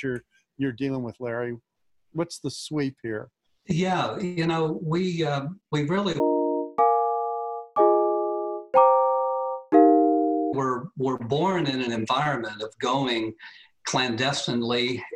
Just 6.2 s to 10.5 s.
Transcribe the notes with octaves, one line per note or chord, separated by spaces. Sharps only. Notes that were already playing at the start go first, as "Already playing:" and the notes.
Already playing: D4 F4 A#4 D#5 A#5
A#4 F5 G#5 D6
F4 G#4 D#5 G#5 D6
C5 G5 A#5 D6
D#4 G4 A#4 F5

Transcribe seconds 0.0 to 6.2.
you're you're dealing with larry. What's the sweep here yeah, you know, we uh, we really